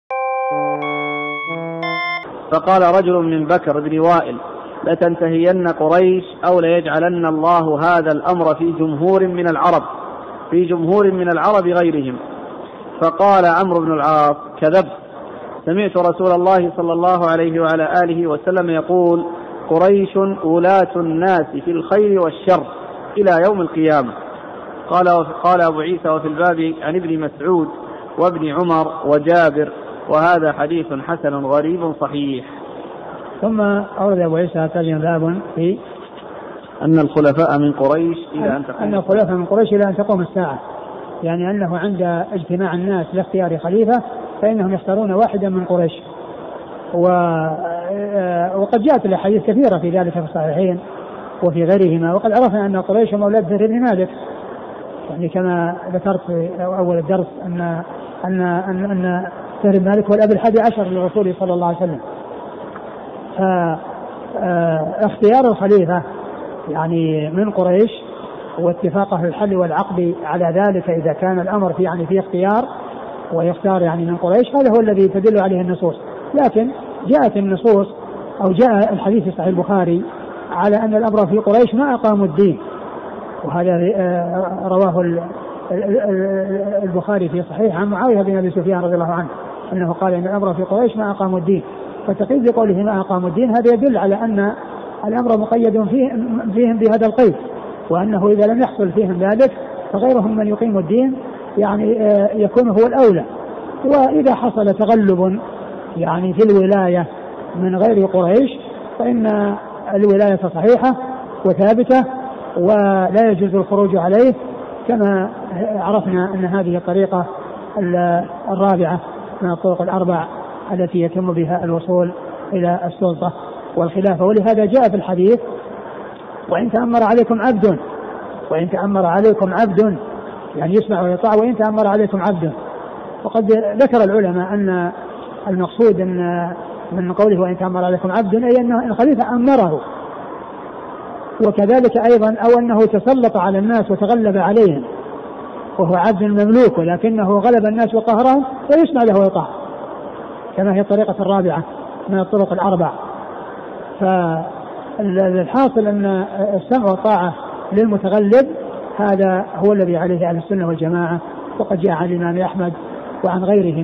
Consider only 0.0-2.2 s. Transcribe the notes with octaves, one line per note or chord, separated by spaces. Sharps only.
C5 G5
D3
C#6
E3
F5 C6 A6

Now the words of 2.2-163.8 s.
فقال رجل من بكر بن وائل لتنتهين قريش أو ليجعلن الله هذا الأمر في جمهور من العرب في جمهور من العرب غيرهم. فقال عمرو بن العاص كذبت. سمعت رسول الله صلى الله عليه وعلى آله وسلم يقول قريش ولاة الناس في الخير والشر إلى يوم القيامة. قال قال أبو عيسى وفي الباب عن ابن مسعود وابن عمر وجابر وهذا حديث حسن غريب صحيح. ثم أورد أبو عيسى هذا باب في أن الخلفاء من قريش إلى أن تقوم أن الخلفاء من قريش إلى أن تقوم الساعة. يعني أنه عند اجتماع الناس لاختيار خليفة فإنهم يختارون واحدا من قريش. و وقد جاءت الأحاديث كثيرة في ذلك في الصحيحين وفي غيرهما وقد عرفنا أن قريش هم أولاد بن مالك. يعني كما ذكرت في أول الدرس أن أن أن, أن سهل مالك هو الأب الحادي عشر للرسول صلى الله عليه وسلم. فاختيار آه، الخليفة يعني من قريش واتفاق أهل الحل والعقد على ذلك إذا كان الأمر في يعني في اختيار ويختار يعني من قريش هذا هو الذي تدل عليه النصوص. لكن جاءت النصوص أو جاء الحديث في صحيح البخاري على أن الأمر في قريش ما أقاموا الدين. وهذا آه، رواه البخاري في صحيح عن معاوية بن أبي سفيان رضي الله عنه أنه قال إن الأمر في قريش ما أقاموا الدين. فتقييد بقوله ما أقاموا الدين هذا يدل على أن الأمر مقيد فيهم, فيهم بهذا القيد وأنه إذا لم يحصل فيهم ذلك فغيرهم من يقيم الدين يعني آه، يكون هو الأولى. وإذا حصل تغلب يعني في الولاية من غير قريش فإن الولاية صحيحة وثابتة ولا يجوز الخروج عليه كما عرفنا أن هذه الطريقة الرابعة من الطرق الأربع التي يتم بها الوصول إلى السلطة والخلافة. ولهذا جاء في الحديث وإن تأمر عليكم عبد وإن تأمر عليكم عبد. يعني يسمع ويطاع وإن تأمر عليكم عبد. وقد ذكر العلماء أن المقصود ان من قوله وإن تأمر عليكم عبد أي إن الخليفة أمره. وكذلك أيضا أو أنه تسلط على الناس وتغلب عليهم. وهو عبد مملوك ولكنه غلب الناس وقهرهم ويسمع له ويطاع. كما هي الطريقة الرابعة من الطرق الأربع. فالحاصل أن السمع والطاعة للمتغلب هذا هو الذي عليه أهل السنة والجماعة. وقد جاء عن الإمام أحمد وعن غيره